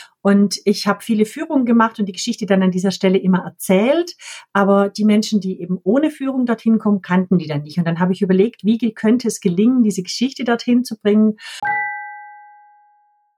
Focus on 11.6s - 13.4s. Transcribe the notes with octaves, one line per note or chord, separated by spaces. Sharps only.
G#5 G6 B6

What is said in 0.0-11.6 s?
Und ich habe viele Führungen gemacht und die Geschichte dann an dieser Stelle immer erzählt. Aber die Menschen, die eben ohne Führung dorthin kommen, kannten die dann nicht. Und dann habe ich überlegt, wie könnte es gelingen, diese Geschichte dorthin zu bringen.